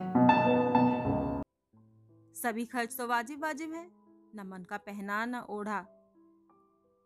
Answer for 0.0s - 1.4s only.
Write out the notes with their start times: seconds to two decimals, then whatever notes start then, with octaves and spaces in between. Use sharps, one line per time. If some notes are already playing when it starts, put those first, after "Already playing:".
Already playing: F#3
0.15 B2
0.29 A5
0.45 B3
0.75 B2 A5
1.05 C#2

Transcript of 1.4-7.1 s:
सभी खर्च तो वाजिब वाजिब है। न मन का पहना, न ओढ़ा।